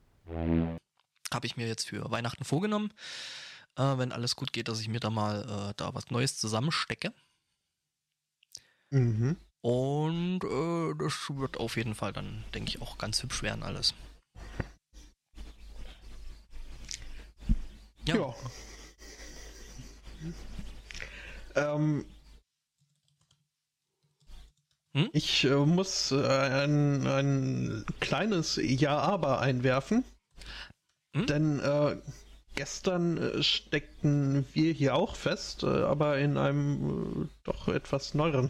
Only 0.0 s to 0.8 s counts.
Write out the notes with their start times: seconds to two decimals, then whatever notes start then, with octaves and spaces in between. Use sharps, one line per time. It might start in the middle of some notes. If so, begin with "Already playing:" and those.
0.24 E2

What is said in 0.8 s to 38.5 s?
habe ich mir jetzt für Weihnachten vorgenommen, äh, wenn alles gut geht, dass ich mir da mal äh, da was Neues zusammenstecke. Mhm. Und äh, das wird auf jeden Fall dann, denke ich, auch ganz hübsch werden alles. Ja. ja. Ähm, hm? Ich äh, muss äh, ein, ein kleines Ja-Aber einwerfen. Hm? Denn äh, gestern äh, steckten wir hier auch fest, äh, aber in einem äh, doch etwas neueren